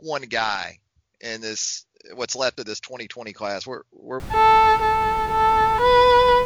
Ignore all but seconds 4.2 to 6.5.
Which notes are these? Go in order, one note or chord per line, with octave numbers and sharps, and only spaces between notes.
A4
A4
A4
B4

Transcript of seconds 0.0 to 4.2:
one guy in this what's left of this 2020 class, where where